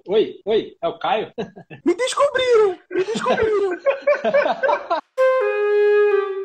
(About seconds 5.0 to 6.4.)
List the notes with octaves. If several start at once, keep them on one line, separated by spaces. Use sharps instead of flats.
C5
G#4
G4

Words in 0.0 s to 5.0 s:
Oi, oi, é o Caio? Me descobriram! Me descobriram!